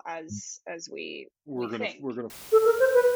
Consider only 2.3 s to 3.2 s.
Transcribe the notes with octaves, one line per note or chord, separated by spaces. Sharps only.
A4
A#4
C5
B4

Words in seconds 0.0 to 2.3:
as as we we're we gonna think. we're gonna